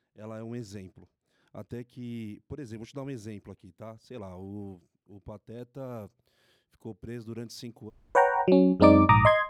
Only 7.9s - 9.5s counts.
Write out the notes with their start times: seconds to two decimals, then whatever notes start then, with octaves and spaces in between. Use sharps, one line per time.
8.15 B4 C#5 F#5 G5 A#5
8.48 F#3 C#4
8.80 F#2 G#3 C4 D#4 D5 D6
9.09 A#1 G#2 A#5 D6 D#6
9.25 D#5 C6 G#6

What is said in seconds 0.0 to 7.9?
ela é um exemplo. Até que, por exemplo, vou te dar um exemplo aqui, tá? Sei lá, o, o Pateta ficou preso durante cinco